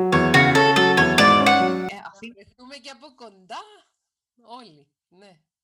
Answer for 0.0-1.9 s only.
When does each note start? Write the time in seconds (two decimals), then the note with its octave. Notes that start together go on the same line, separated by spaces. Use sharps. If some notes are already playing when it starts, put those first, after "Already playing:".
Already playing: F#3
0.12 E2 C#5
0.34 C#3 F#4
0.55 C#4 A4
0.76 F#3 A4
0.97 E2 C#5
1.18 G#2 D5
1.40 C#4
1.46 F#5
1.60 F#3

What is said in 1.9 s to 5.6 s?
Ε, να αυτή, βρεθούμε και από κοντά όλοι. Ναι.